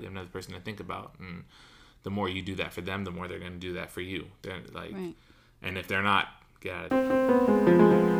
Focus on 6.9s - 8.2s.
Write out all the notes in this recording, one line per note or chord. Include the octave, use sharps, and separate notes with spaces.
C4
C4
B3
G#3
F3
G#3
F3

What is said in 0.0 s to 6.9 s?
You have another person to think about, and the more you do that for them, the more they're going to do that for you. They're like, Right. and if they're not, get out of